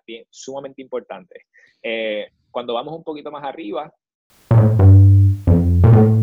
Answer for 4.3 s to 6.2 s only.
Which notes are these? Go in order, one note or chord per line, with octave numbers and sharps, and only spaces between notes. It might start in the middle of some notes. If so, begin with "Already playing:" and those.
A#2
A2
G2
F2
A#2
A2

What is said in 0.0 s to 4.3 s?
Bien, sumamente importante. Eh, cuando vamos un poquito más arriba,